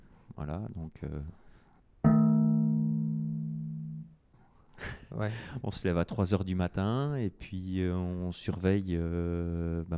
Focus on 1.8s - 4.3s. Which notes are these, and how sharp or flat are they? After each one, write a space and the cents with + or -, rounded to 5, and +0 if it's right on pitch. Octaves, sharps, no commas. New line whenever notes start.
D#3 +15 A3 +0